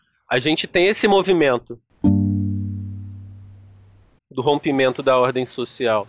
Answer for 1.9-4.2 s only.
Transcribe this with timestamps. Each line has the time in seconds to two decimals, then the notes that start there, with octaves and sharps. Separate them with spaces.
2.04 G2 G3 A#3 D4